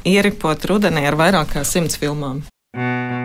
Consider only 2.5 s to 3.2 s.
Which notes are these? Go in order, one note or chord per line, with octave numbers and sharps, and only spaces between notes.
B2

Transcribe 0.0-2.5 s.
ieripot rudenī ar vairāk kā simts filmām.